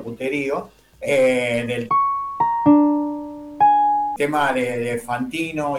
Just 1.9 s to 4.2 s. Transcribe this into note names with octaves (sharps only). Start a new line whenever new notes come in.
C#6
A#5
D4
G#5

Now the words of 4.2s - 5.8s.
tema de, Fantino